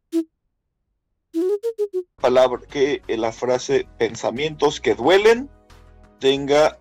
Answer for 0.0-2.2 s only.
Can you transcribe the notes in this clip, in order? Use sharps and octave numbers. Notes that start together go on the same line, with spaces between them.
E4
E4
F#4
G#4
A#4
G#4
F#4